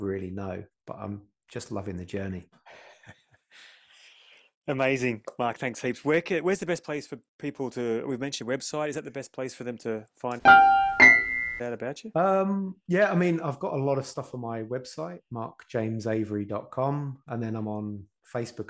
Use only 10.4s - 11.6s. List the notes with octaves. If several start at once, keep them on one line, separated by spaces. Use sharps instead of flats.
G5 F6
B6 C7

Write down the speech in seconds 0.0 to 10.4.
really know, but I'm just loving the journey. Amazing, Mark. Thanks heaps. Where can, where's the best place for people to? We've mentioned website. Is that the best place for them to find